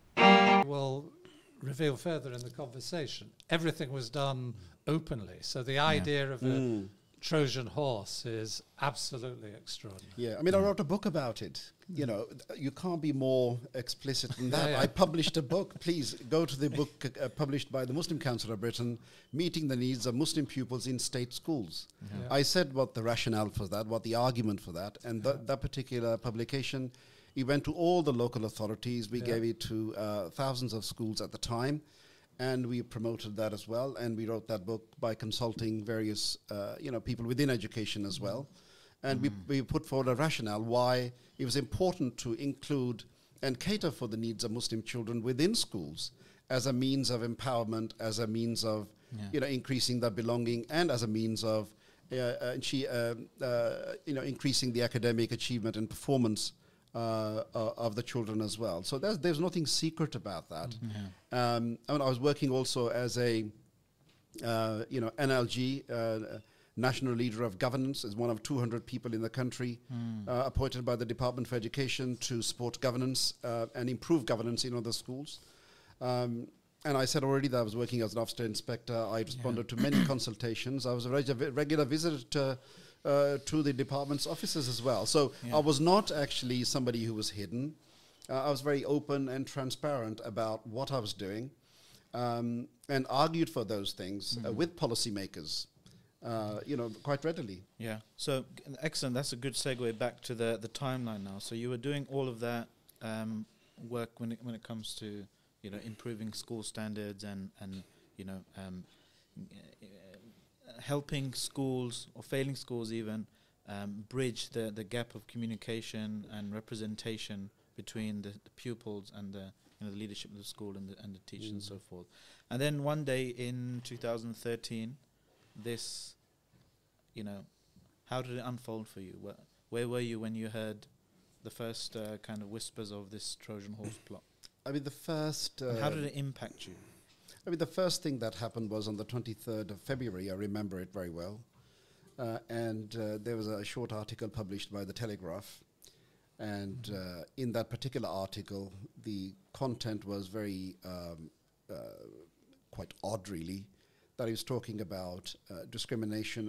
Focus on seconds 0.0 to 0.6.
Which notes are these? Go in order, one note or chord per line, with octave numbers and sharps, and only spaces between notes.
G3 A#3